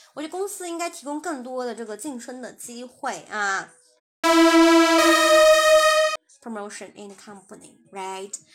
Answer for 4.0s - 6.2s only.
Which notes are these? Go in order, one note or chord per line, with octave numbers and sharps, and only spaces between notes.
E4
D#5